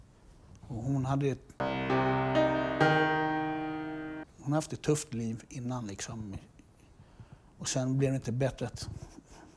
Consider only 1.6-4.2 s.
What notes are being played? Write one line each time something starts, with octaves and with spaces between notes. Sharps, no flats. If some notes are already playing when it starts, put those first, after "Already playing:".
Already playing: C2 G3
C3
D#4
D#3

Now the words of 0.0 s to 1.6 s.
Och hon hade ett,